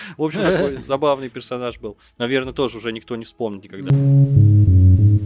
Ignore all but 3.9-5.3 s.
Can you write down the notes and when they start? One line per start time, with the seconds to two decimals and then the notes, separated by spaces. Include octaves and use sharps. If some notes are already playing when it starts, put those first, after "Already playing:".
Already playing: C#3
4.36 G#2
4.67 F#2
4.98 G#2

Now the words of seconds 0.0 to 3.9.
В общем, такой забавный персонаж был. Наверное, тоже уже никто не вспомнит никогда.